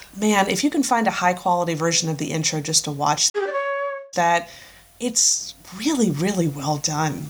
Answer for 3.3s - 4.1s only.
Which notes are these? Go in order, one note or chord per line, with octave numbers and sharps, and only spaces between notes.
G#4
G4
D5
C#5